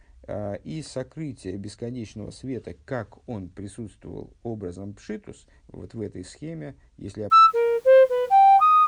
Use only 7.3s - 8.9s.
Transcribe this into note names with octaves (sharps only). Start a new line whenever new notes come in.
E6
A#4
C5
B4
G5
D#6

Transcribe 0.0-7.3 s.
и сокрытие бесконечного света, как он присутствовал образом пшитус, вот в этой схеме, если я